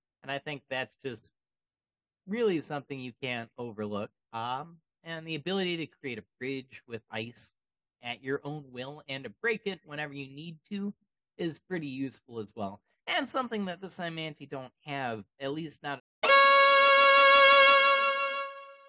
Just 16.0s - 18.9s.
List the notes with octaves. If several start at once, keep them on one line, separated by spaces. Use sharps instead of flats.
C#5 F6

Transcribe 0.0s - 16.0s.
and I think that's just really something you can't overlook. Um, and the ability to create a bridge with ice at your own will and to break it whenever you need to is pretty useful as well and something that the Cymanti don't have, at least not